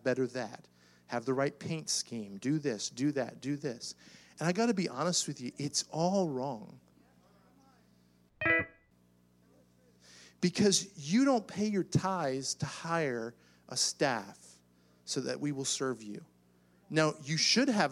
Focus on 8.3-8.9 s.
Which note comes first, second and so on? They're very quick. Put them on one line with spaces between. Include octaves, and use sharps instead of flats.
D#5 E4 B4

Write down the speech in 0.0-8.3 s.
better that, have the right paint scheme, do this, do that, do this. And I got to be honest with you, it's all wrong.